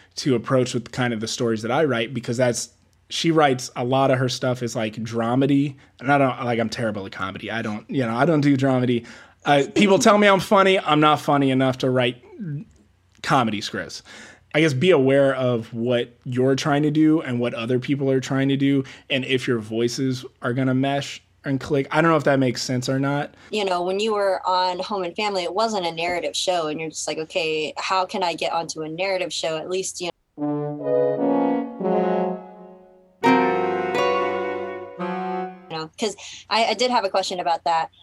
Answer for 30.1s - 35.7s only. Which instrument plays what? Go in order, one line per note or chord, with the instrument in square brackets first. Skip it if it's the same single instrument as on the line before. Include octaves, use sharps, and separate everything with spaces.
[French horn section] D3
C#3 B4 D#5
F3 A#3 B3 C#4
F3 F#3 G#3
[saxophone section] G2 F4 F#4 [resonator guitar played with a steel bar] F3 C4 A#4
[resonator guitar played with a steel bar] B4 C#5
[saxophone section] F3 F#3